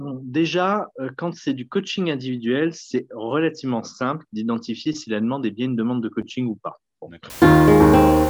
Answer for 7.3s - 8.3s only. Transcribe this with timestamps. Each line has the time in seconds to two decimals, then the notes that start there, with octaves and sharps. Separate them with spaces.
7.42 D#2 D#3 F4
7.67 G#3
7.80 D#2 D#3
7.93 C4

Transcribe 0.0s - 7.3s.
déjà, euh, quand c'est du coaching individuel, c'est relativement simple d'identifier si la demande est bien une demande de coaching ou pas.